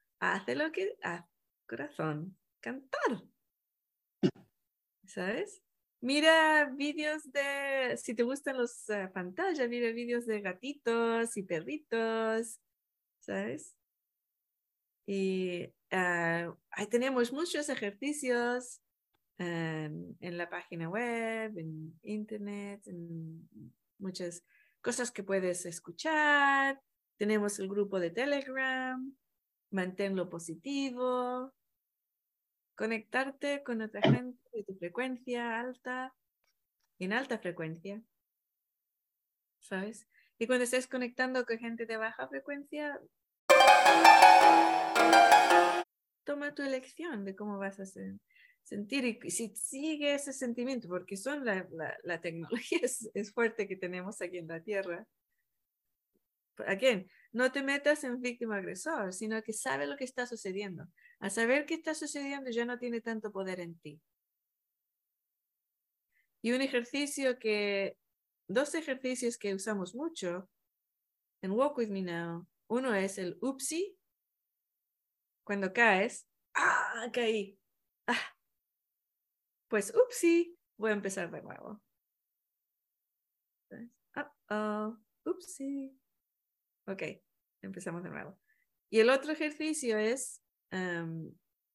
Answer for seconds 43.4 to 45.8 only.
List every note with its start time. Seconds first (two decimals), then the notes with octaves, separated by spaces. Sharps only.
43.50 C5 D5
43.60 G5
43.67 F#5 G#5
43.85 E3 G3 G#5
44.04 G5 A5
44.22 F#5 G#5
44.41 E3 G3 A#3
44.95 E3 G3 A#3
45.13 F5 G5
45.32 F#5 G#5
45.50 F3 G#3